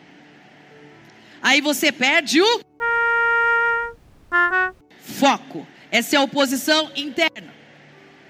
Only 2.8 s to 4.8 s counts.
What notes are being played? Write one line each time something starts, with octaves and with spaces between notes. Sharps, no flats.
A#4
F4
F#4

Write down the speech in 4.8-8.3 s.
foco. Essa é a oposição interna.